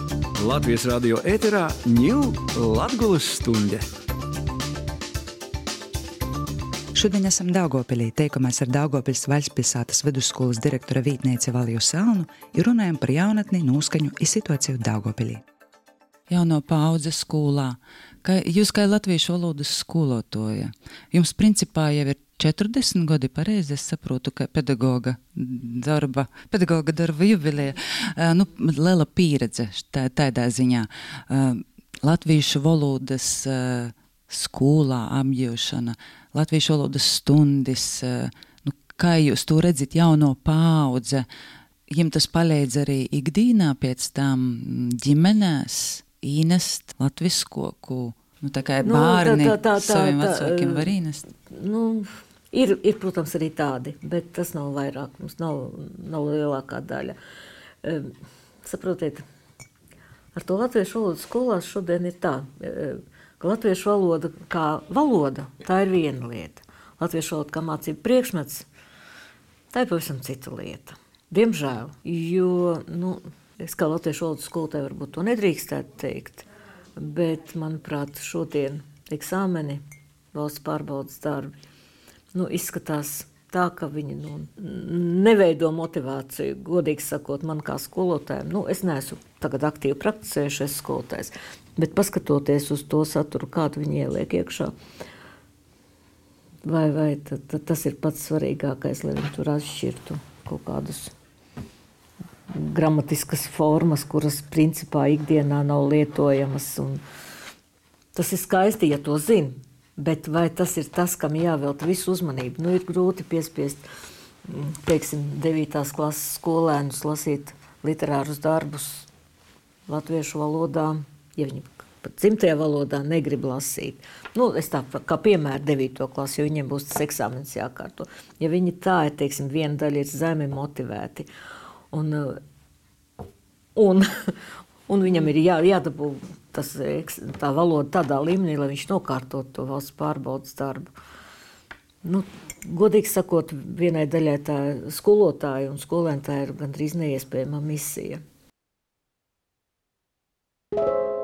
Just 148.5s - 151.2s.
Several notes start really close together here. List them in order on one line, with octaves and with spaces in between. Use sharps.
G#4 E5 C#5 C5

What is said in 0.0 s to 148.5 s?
Latvijas radio ēterā ņūl Latgulas stunde. Šodien esam Daugopilī, teikamies ar Daugopils Vaļspilsētas vidusskolas direktora Vītniece Valju Salnu un runājam par jaunatni, noskaņu un situāciju Daugopilī. Jauno paudze skolā, ka jūs kā latviešu valodas skolotoja, jums principā jau ir 40 gadi, pareizi es saprotu, ka pedagoga darba, pedagoga darba jubileja, nu, liela pieredze tā, tādā ziņā. Latviešu valodas uh, skolā apgūšana, latviešu valodas stundas, eh, nu, kā jūs to redzat, jauno paudze. Viņam tas palīdz arī ikdienā pēc tam ģimenēs īnest latviskoku. Nu, tā kā nu, bērni tā, tā, tā, saviem vecākiem var īnest. Nu, ir, ir, protams, arī tādi, bet tas nav vairāk, mums nav, nav lielākā daļa. Um, saprotiet, ar to latviešu valodu skolās šodien ir tā. Um, ka latviešu valoda kā valoda, tā ir viena lieta. Latviešu valoda kā mācība priekšmets, tā ir pavisam cita lieta. Diemžēl, jo, nu, es kā latviešu valodas skolotāja varbūt to nedrīkstētu teikt, bet, manuprāt, šodien eksāmeni, valsts pārbaudas darbi, nu, izskatās tā, ka viņi nu, neveido motivāciju. Godīgi sakot, man kā skolotājiem, nu, es neesmu tagad aktīvi praktizējušais skolotājs, Bet paskatoties uz to saturu, kādu viņi ieliek iekšā, vai, vai tad, tad tas ir pats svarīgākais, lai viņi tur atšķirtu kaut kādus gramatiskas formas, kuras principā ikdienā nav lietojamas. Tas ir skaisti, ja to zina. Bet vai tas ir tas, kam jāvelta visu uzmanību? Nu, ir grūti piespiest, teiksim, 9. klases skolēnus lasīt literārus darbus latviešu valodā ja viņi pat dzimtajā valodā negrib lasīt. Nu, es tā kā piemēru 9. klasi, jo viņiem būs tas eksāmenis jākārto. Ja viņi tā ir, teiksim, viena daļa ir zemi motivēti, un, un, un viņam ir jā, jādabū tas, tā valoda tādā līmenī, lai viņš nokārtot to valsts pārbaudas darbu. Nu, godīgi sakot, vienai daļai tā skolotāja un skolēnai tā ir gandrīz neiespējama misija.